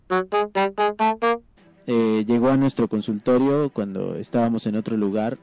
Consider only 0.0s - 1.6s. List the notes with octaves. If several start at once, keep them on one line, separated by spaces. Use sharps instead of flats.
F#3
G#3
G3
G#3
A3
A#3